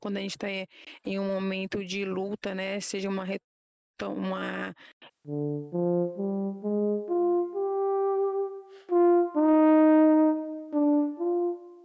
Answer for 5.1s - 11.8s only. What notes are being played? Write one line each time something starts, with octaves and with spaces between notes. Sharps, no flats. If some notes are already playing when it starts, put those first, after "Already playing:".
D3
F3
G3
G#3
F4
G4
F4
D#4
D4
F4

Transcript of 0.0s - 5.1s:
Quando a gente está em, em um momento de luta, né? Seja uma uma,